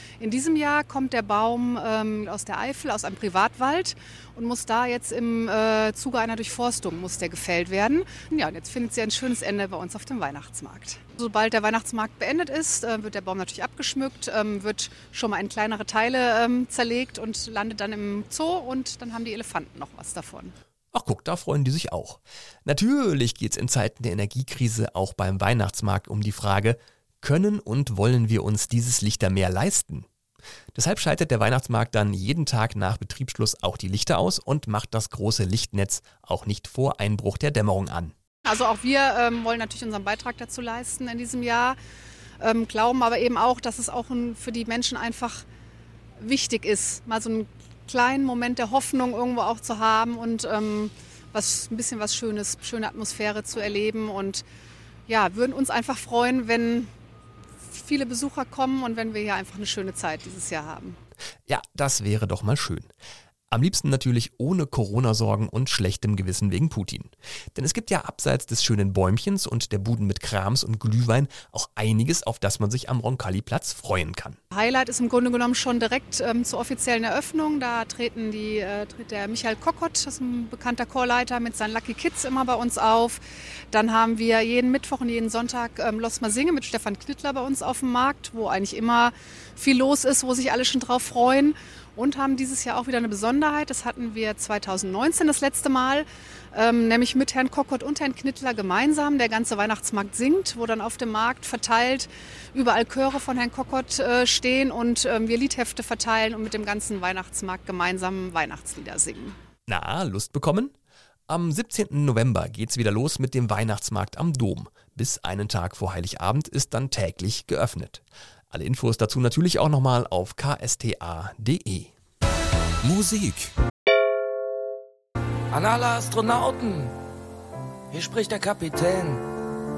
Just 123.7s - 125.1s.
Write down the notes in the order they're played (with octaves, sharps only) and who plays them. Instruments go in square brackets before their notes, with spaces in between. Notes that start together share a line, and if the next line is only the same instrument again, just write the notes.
[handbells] G#4 C5 E5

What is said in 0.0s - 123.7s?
in diesem Jahr kommt der Baum ähm, aus der Eifel, aus einem Privatwald und muss da jetzt im äh, Zuge einer Durchforstung muss der gefällt werden. Ja, und jetzt findet sie ein schönes Ende bei uns auf dem Weihnachtsmarkt. Sobald der Weihnachtsmarkt beendet ist, äh, wird der Baum natürlich abgeschmückt, ähm, wird schon mal in kleinere Teile ähm, zerlegt und landet dann im Zoo und dann haben die Elefanten noch was davon. Ach guck, da freuen die sich auch. Natürlich geht's in Zeiten der Energiekrise auch beim Weihnachtsmarkt um die Frage, können und wollen wir uns dieses Lichtermeer leisten? Deshalb schaltet der Weihnachtsmarkt dann jeden Tag nach Betriebsschluss auch die Lichter aus und macht das große Lichtnetz auch nicht vor Einbruch der Dämmerung an. Also auch wir ähm, wollen natürlich unseren Beitrag dazu leisten in diesem Jahr, ähm, glauben aber eben auch, dass es auch ein, für die Menschen einfach wichtig ist, mal so einen kleinen Moment der Hoffnung irgendwo auch zu haben und ähm, was ein bisschen was Schönes, schöne Atmosphäre zu erleben und ja, würden uns einfach freuen, wenn viele Besucher kommen und wenn wir hier einfach eine schöne Zeit dieses Jahr haben. Ja, das wäre doch mal schön. Am liebsten natürlich ohne Corona-Sorgen und schlechtem Gewissen wegen Putin. Denn es gibt ja abseits des schönen Bäumchens und der Buden mit Krams und Glühwein auch einiges, auf das man sich am Roncalli-Platz freuen kann. Highlight ist im Grunde genommen schon direkt ähm, zur offiziellen Eröffnung. Da treten die, äh, tritt der Michael Kokott, das ist ein bekannter Chorleiter, mit seinen Lucky Kids immer bei uns auf. Dann haben wir jeden Mittwoch und jeden Sonntag ähm, Los Mal Singe mit Stefan Knittler bei uns auf dem Markt, wo eigentlich immer viel los ist, wo sich alle schon drauf freuen. Und haben dieses Jahr auch wieder eine Besonderheit. Das hatten wir 2019 das letzte Mal, ähm, nämlich mit Herrn Kockott und Herrn Knittler gemeinsam. Der ganze Weihnachtsmarkt singt, wo dann auf dem Markt verteilt überall Chöre von Herrn Kockott äh, stehen und ähm, wir Liedhefte verteilen und mit dem ganzen Weihnachtsmarkt gemeinsam Weihnachtslieder singen. Na, Lust bekommen? Am 17. November geht's wieder los mit dem Weihnachtsmarkt am Dom. Bis einen Tag vor Heiligabend ist dann täglich geöffnet. Alle Infos dazu natürlich auch nochmal auf ksta.de. Musik.